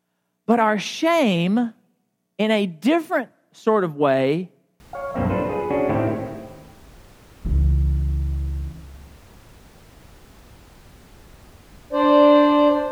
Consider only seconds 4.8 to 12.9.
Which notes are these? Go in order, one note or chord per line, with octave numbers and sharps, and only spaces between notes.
C#5 F5
B1 G2 A#3 C4 E5
D4 F4 A4 B4 C5
G#4 B4
C#4 D4 F#4 G#4
A2 D#3 A3 C4 E4 G4
C#2 E3
D4 C5 D5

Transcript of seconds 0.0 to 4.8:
But our shame, in a different sort of way,